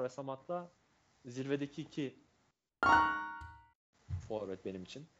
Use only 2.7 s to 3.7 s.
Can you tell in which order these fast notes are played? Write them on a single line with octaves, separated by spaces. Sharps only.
F6 C#6 A#5 F#6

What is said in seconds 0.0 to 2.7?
ve Samat'la zirvedeki iki